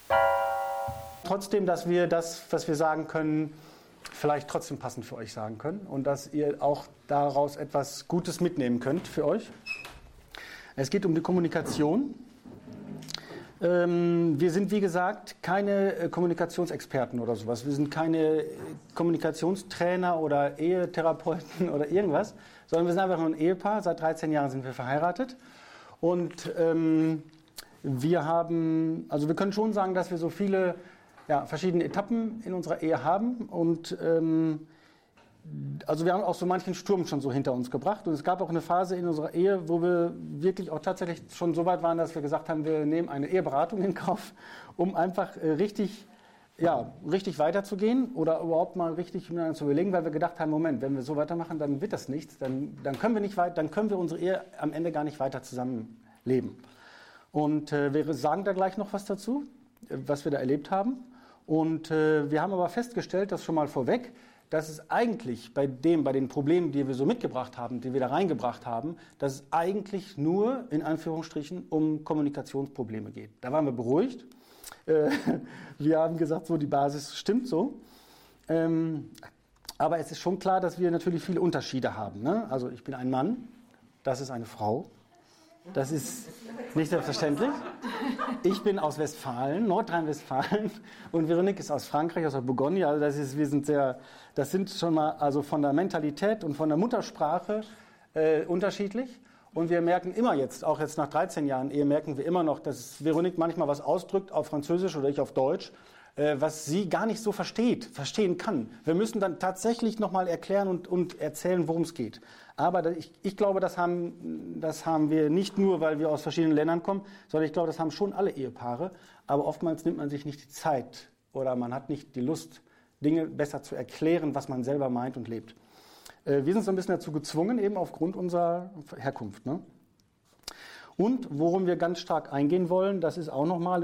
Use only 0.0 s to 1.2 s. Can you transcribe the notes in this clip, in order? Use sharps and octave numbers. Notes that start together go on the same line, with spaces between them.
C#5 E5 G5 A#5 B5 F6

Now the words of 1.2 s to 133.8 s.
trotzdem, dass wir das, was wir sagen können, vielleicht trotzdem passend für euch sagen können und dass ihr auch daraus etwas Gutes mitnehmen könnt für euch. Es geht um die Kommunikation. Ähm, wir sind, wie gesagt, keine äh, Kommunikationsexperten oder sowas. Wir sind keine äh, Kommunikationstrainer oder Ehetherapeuten oder irgendwas, sondern wir sind einfach nur ein Ehepaar. Seit 13 Jahren sind wir verheiratet. Und ähm, wir haben, also wir können schon sagen, dass wir so viele ja, verschiedene Etappen in unserer Ehe haben. Und ähm, also wir haben auch so manchen Sturm schon so hinter uns gebracht. Und es gab auch eine Phase in unserer Ehe, wo wir wirklich auch tatsächlich schon so weit waren, dass wir gesagt haben, wir nehmen eine Eheberatung in Kauf, um einfach äh, richtig, ja, richtig weiterzugehen oder überhaupt mal richtig miteinander zu überlegen, weil wir gedacht haben, Moment, wenn wir so weitermachen, dann wird das nichts, dann, dann können wir nicht weit, dann können wir unsere Ehe am Ende gar nicht weiter zusammenleben. Und äh, wir sagen da gleich noch was dazu, äh, was wir da erlebt haben. Und äh, wir haben aber festgestellt, das schon mal vorweg, dass es eigentlich bei dem, bei den Problemen, die wir so mitgebracht haben, die wir da reingebracht haben, dass es eigentlich nur in Anführungsstrichen um Kommunikationsprobleme geht. Da waren wir beruhigt. Äh, wir haben gesagt, so die Basis stimmt so. Ähm, aber es ist schon klar, dass wir natürlich viele Unterschiede haben. Ne? Also ich bin ein Mann, das ist eine Frau. Das ist nicht selbstverständlich. Ich bin aus Westfalen, Nordrhein-Westfalen, und Veronique ist aus Frankreich, aus der Bourgogne. Also das ist, wir sind sehr, das sind schon mal also von der Mentalität und von der Muttersprache äh, unterschiedlich. Und wir merken immer jetzt, auch jetzt nach 13 Jahren Ehe, merken wir immer noch, dass Veronique manchmal was ausdrückt auf Französisch oder ich auf Deutsch, äh, was sie gar nicht so versteht, verstehen kann. Wir müssen dann tatsächlich nochmal erklären und, und erzählen, worum es geht. Aber ich, ich glaube, das haben, das haben wir nicht nur, weil wir aus verschiedenen Ländern kommen, sondern ich glaube, das haben schon alle Ehepaare. Aber oftmals nimmt man sich nicht die Zeit oder man hat nicht die Lust, Dinge besser zu erklären, was man selber meint und lebt. Äh, wir sind so ein bisschen dazu gezwungen, eben aufgrund unserer Herkunft. Ne? Und worum wir ganz stark eingehen wollen, das ist auch nochmal